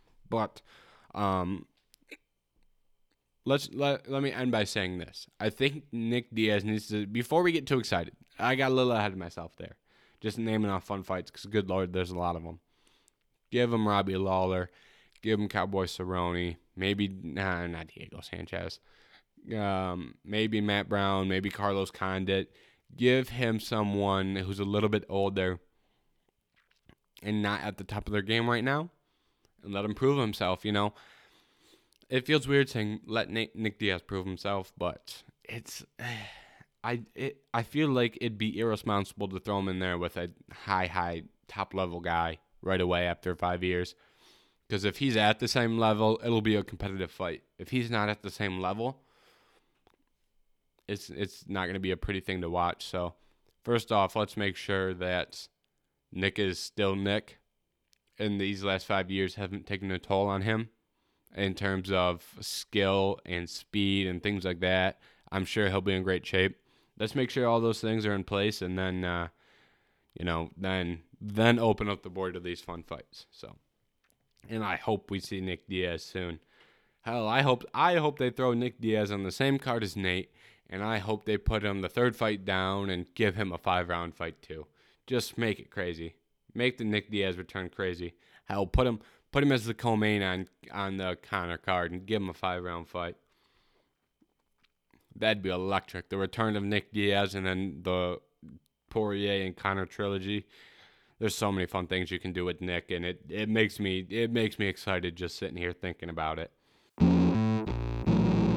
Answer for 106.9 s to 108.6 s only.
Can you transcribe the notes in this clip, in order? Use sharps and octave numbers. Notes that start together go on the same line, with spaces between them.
E2 F3 A#3 C#4
A2
D1 A#1
A#1 A2 E3 F#3